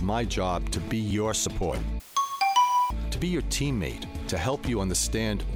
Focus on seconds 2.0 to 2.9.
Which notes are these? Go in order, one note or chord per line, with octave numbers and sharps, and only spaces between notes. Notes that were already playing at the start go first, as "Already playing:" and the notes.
C#6
G5
B5